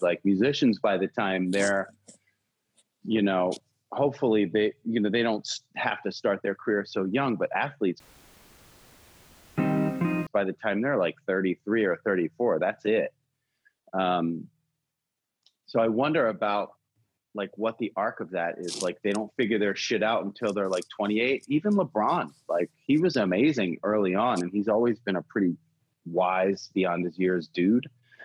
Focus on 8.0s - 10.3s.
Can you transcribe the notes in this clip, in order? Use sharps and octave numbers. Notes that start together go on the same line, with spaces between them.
D#3 G3 C4 D#4
F3 D#4